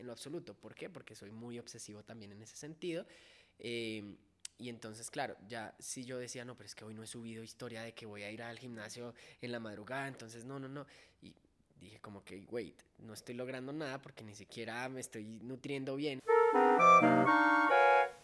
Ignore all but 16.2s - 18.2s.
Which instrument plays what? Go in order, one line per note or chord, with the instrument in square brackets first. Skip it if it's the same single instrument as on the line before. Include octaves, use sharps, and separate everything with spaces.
[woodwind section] A4 A#4
B3 C4 D4 D#4 G#4 A#4
B2 F3 E5 D6
G2 C3 F#3 A#3 D#4 F5
D4 D#4 F5 C#6
F#4 A#4 B4 C#5 F5 G#5